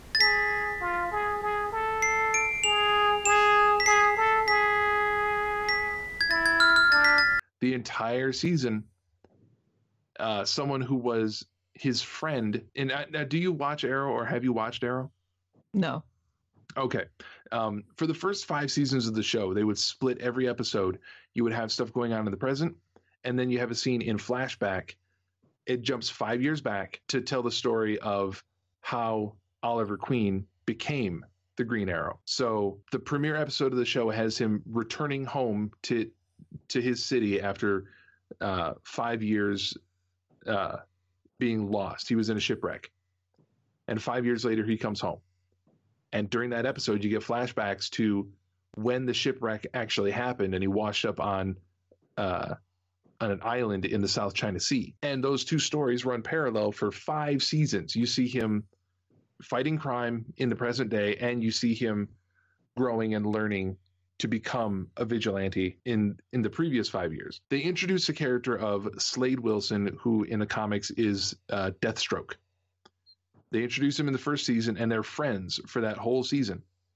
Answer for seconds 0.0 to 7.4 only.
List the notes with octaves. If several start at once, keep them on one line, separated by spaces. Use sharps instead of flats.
A6
G#4 B6
F4
G#4
G#4
A4
C7
D7
G#4 F7
G#4 E7
B6
G#4 C7
A4
G#4 B6
B6
G#6
E4 A6
G#6
F6
F6
D4 A6
B6
A6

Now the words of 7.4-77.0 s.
the entire season, uh, someone who was his friend. And uh, now, do you watch Arrow or have you watched Arrow? no. Okay. Um, for the first five seasons of the show, they would split every episode. You would have stuff going on in the present, and then you have a scene in flashback. It jumps five years back to tell the story of how Oliver Queen became the Green Arrow. So the premiere episode of the show has him returning home to to his city after uh, five years uh, being lost. He was in a shipwreck, and five years later he comes home. And during that episode, you get flashbacks to when the shipwreck actually happened, and he washed up on uh, on an island in the South China Sea. And those two stories run parallel for five seasons. You see him fighting crime in the present day, and you see him growing and learning to become a vigilante in in the previous five years. They introduce the character of Slade Wilson, who in the comics is uh, Deathstroke. They introduce him in the first season, and they're friends for that whole season.